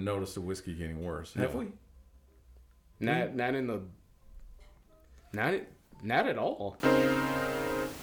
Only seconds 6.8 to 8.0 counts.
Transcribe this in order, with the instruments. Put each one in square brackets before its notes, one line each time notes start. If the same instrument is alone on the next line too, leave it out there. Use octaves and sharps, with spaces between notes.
[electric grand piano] C#3 C4 D#4 A#4 C5